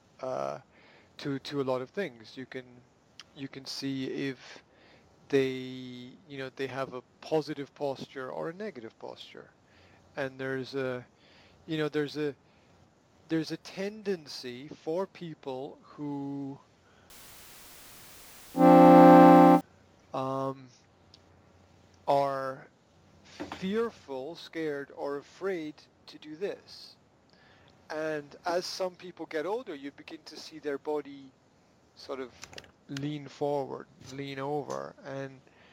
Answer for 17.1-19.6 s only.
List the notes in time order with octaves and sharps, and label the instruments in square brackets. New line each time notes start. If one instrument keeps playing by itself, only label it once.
[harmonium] F3 C4 D4